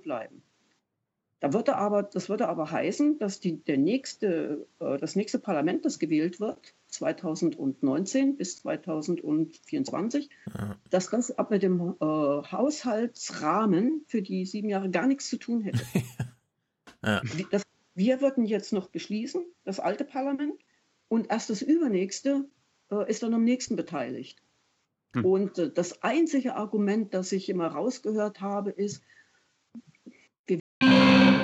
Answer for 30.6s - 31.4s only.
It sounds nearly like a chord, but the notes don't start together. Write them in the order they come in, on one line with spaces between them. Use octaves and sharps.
C4 G3 C5 C#4